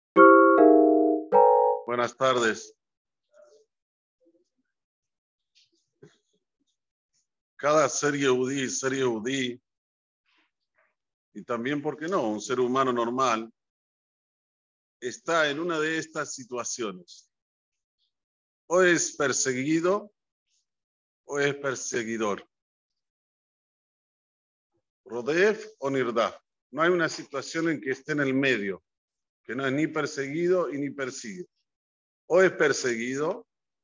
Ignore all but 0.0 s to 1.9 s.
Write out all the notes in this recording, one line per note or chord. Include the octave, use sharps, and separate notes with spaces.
E4 G4 C5 C#6 E6 F6
D#4 G4 G#4 A#4 E5 F5
A4 B4 C#5 G5 G#5 A#5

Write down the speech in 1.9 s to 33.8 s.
Buenas tardes. Cada ser Yehudí, ser Yehudí, y también, ¿por qué no? Un ser humano normal, está en una de estas situaciones. O es perseguido o es perseguidor. Rodef o Nirdaf. No hay una situación en que esté en el medio, que no es ni perseguido y ni persigue. O es perseguido